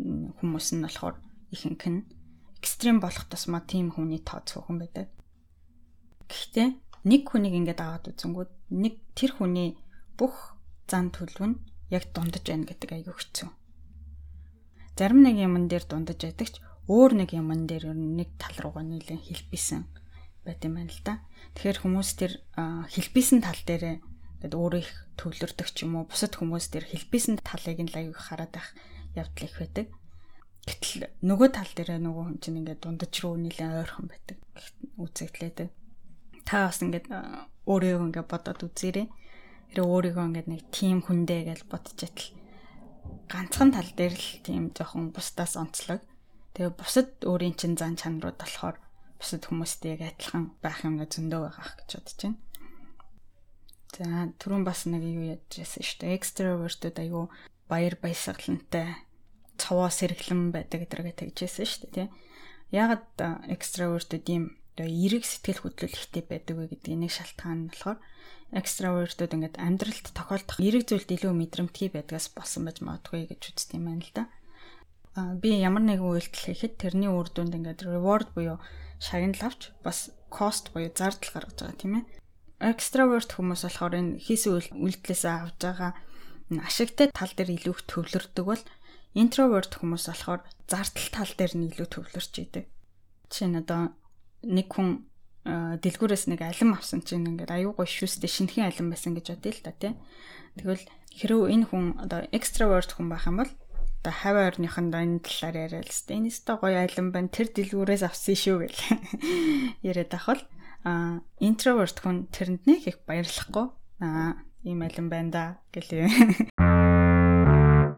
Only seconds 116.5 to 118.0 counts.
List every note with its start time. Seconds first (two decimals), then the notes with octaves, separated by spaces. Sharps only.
116.59 F2
117.46 D2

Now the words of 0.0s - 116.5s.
хүмүүс нь болохоор ихэнх нь экстрим болох тусмаа тийм хүний тоо цөөхөн байдаг. Гэхдээ нэг хүнийг ингээд аваад үзэнгүүд нэг тэр хүний бүх зан төлөв нь яг дундаж байна гэдэг аягүй хэцүү. Зарим нэг юмн дээр дундаж байдаг ч өөр нэг юмн дээр нэг тал руугаа нийлэн хэлбисэн байт юм байна л да. Тэгэхээр хүмүүс тэр хэлбисэн тал дээрээ ингээд өөрөө их төвлөрдөг ч юм уу бусад хүмүүс тэр хэлбисэн талыг нь л аягүй хараад байх явдал их байдаг. Гэтэл нөгөө тал дээр нөгөө хүн чинь ингээд дундаж руу нэлээд ойрхон байдаг. Үзэгдлээдэг. Та бас ингээд өөрийгөө ингээд бодоод үзээрэй. Тэр өөрийгөө ингээд нэг тим хүндээ гэж бодож атал ганцхан тал дээр л тийм жоохон бусдаас онцлог. Тэгээ бусад өөрийн чинь зан чанарууд болохоор бусад хүмүүстэй яг адилхан байх юм зөндөө байгаах гэж бодож байна. За түрүүн бас нэг юу ядрээсэн шүү дээ. Extrovert-ууд аюу баяр баясгалантай цовоо сэргэлэн байдаг гэдэргээ тэгжсэн шүү дээ тий. Ягаад экстравертэд ийм одоо эерэг сэтгэл хөдлөлттэй байдаг вэ гэдэг нэг шалтгаан нь болохоор экстравертүүд ингээд амьдралд тохиолдох эерэг зүйлд илүү мэдрэмтгий байдгаас болсон байж магадгүй гэж үздэг юм байна л да. Би ямар нэгэн үйлдэл хийхэд тэрний үр дүнд ингээд reward буюу шагнал авч бас cost буюу зардал гаргаж байгаа тийм ээ. Экстраверт хүмүүс болохоор энэ хийсэн үйлдэлээс авж байгаа ашигтай тал дээр илүү их төвлөрдөг бол Интроверт хүмүүс болохоор зардал тал дээр нь илүү төвлөрч идэг. Жишээ нь одоо нэг хүн дэлгүүрээс нэг алим авсан чинь ингээд аюугай шүүстэй шинхэн алим байсан гэж бодъё л та тий. Тэгвэл хэрвээ энэ хүн одоо экстраверт хүн байх юм бол одоо хавь ойрныхонд энэ талаар яриад л сте энэ өстой гоё алим байна тэр дэлгүүрээс авсан шүү гэл яриад бол а интроверт хүн тэрэнд нэг их баярлахгүй а ийм алим байна да гэл